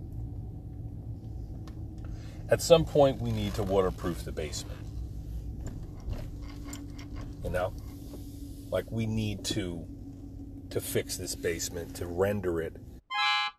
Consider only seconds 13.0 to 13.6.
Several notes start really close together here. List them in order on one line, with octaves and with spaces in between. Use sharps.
C6 G#5 E6 D6 F#6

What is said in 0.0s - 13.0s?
at some point we need to waterproof the basement. You know? Like we need to to fix this basement to render it